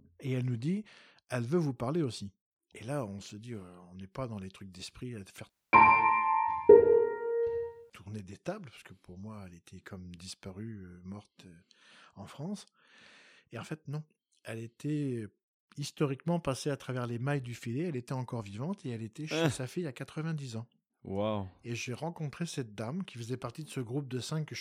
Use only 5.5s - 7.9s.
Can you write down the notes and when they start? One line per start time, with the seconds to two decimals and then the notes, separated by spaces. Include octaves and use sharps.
5.73 A5 A#5 C6 D7
6.69 A#4